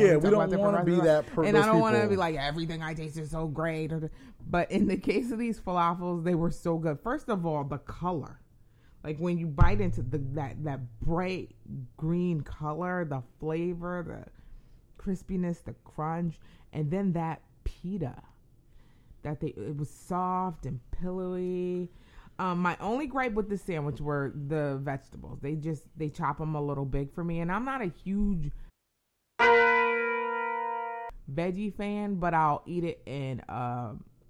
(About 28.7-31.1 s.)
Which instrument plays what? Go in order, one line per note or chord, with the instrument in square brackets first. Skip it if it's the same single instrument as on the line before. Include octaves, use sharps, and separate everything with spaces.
[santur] A#3 A#4 B4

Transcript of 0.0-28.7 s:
Yeah, when we talk about don't wanna be that per- and I don't want to be like everything I taste is so great. But in the case of these falafels, they were so good. First of all, the color, like when you bite into the that that bright green color, the flavor, the crispiness, the crunch, and then that pita that they it was soft and pillowy. Um, my only gripe with the sandwich were the vegetables. They just they chop them a little big for me, and I'm not a huge